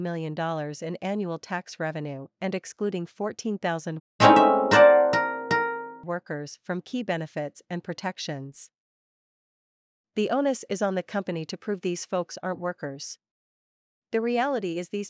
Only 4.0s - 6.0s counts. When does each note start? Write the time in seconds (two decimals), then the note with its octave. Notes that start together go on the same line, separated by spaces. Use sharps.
4.20 G#3 A3 C4 C#4 D#4 E4
4.36 E5
4.71 A#4 C5 D5 F#5 A5
5.13 A#4
5.51 A#4